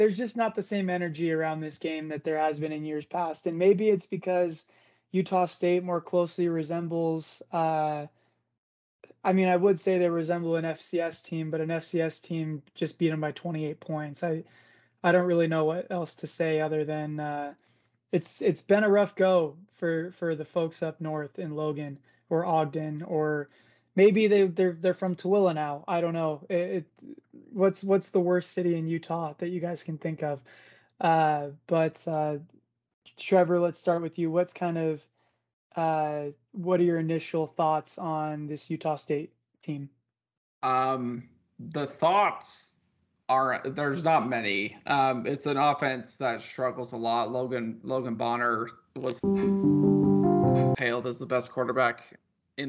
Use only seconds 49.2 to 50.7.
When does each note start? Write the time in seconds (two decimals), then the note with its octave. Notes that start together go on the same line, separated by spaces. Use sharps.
49.24 G3
49.43 G3
49.63 D3
49.83 G3
50.03 G3
50.23 F4
50.43 C3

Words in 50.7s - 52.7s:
hailed as the best quarterback in